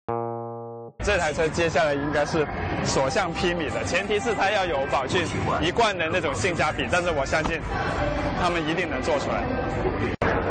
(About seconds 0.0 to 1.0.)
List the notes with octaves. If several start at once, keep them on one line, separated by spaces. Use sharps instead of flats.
A#2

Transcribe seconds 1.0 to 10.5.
这台车接下来应该是所向披靡的，前提是它要有宝骏一贯的那种性价比，但是我相信他们一定能做出来。